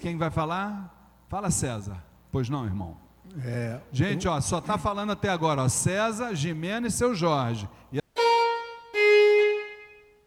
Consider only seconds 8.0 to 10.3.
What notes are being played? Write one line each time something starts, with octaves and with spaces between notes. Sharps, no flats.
A#4
G#4